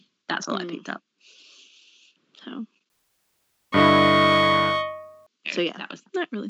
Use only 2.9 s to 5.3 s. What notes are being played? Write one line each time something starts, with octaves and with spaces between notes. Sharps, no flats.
G2 D3 E4 D#5 C#6